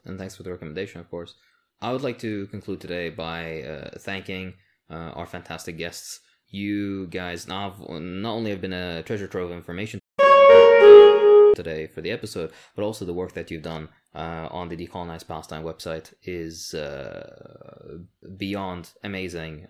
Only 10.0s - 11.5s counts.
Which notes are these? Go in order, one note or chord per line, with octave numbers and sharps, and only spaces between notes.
C#5
A#4
G#4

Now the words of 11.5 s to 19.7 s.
today for the episode, but also the work that you've done uh, on the Decolonize Palestine website is uh, beyond amazing.